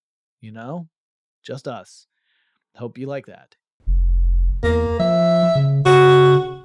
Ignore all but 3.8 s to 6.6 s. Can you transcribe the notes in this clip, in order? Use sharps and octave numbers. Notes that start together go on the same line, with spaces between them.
F1
E2 A#3
F3 E5
C#3
C#3 F#4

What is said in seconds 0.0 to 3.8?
You know? just us. Hope you like that.